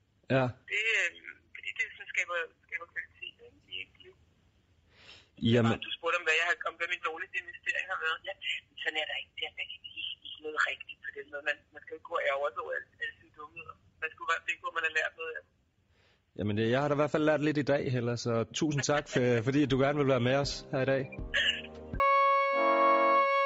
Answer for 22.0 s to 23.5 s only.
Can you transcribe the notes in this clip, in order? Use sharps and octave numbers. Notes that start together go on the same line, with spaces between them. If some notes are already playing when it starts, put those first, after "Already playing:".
Already playing: C#5 C#6
A#3 C#4 E4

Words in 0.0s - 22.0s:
Ja. Det, øh, fordi det sådan skaber, skaber kvalitet i et liv. Jamen, Du spurgte om, hvad, jeg har, om hvad min dårligste investering har været. Ja, sådan er der ikke. Det er der ikke, ikke, ikke noget rigtigt på den måde. Man, man skal ikke gå og ærge over alle, sine dumheder. Man skulle være sikker på, at man har lært noget af det. Jamen det, jeg har da i hvert fald lært lidt i dag, Hella, så tusind tak, for, fordi du gerne vil være med os her i dag.